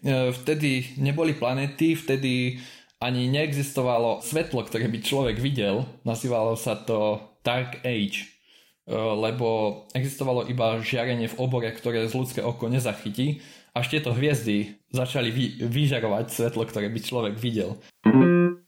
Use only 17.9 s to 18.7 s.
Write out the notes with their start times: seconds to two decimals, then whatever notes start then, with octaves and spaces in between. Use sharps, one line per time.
18.06 A2
18.13 C3
18.21 F3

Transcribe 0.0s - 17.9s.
E, vtedy neboli planety, vtedy ani neexistovalo svetlo, ktoré by človek videl. Nazývalo sa to Dark Age, e, lebo existovalo iba žiarenie v obore, ktoré z ľudské oko nezachytí až tieto hviezdy začali vy, vyžarovať svetlo, ktoré by človek videl.